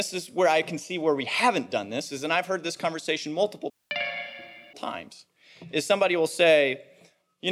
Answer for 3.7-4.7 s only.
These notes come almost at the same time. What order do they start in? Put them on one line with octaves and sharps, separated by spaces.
D5 F5 C#5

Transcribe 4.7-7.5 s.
times, is somebody will say, you